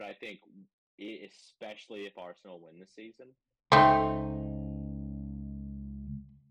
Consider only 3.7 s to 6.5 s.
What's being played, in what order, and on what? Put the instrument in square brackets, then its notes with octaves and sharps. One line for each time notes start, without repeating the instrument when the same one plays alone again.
[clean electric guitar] C#2 D#4 [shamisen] A3 C4